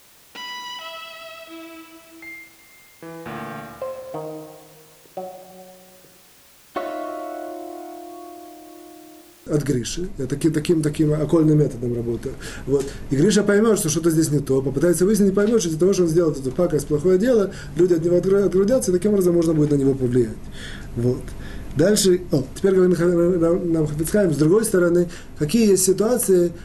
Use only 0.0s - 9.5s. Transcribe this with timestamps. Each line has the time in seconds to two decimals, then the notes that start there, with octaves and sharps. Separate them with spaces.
0.35 B5
0.81 E5
1.50 E4
2.22 C7
3.02 E3
3.25 D2 A#2
3.82 C5
4.14 D#3
5.17 F#3
6.76 D#4 F4 F#4 C#5 E5